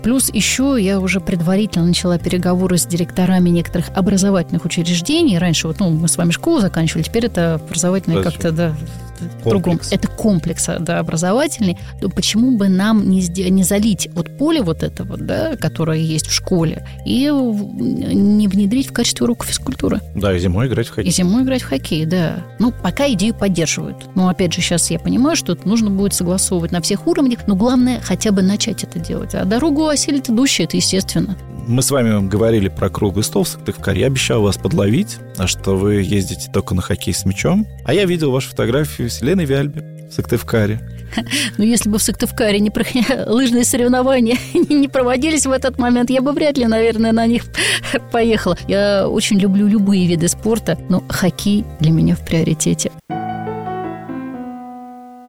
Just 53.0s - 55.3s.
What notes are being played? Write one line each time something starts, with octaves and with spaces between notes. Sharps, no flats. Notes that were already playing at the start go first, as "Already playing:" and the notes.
A2 E3 F#5
F#5
A4
F#4
E4
C4
B3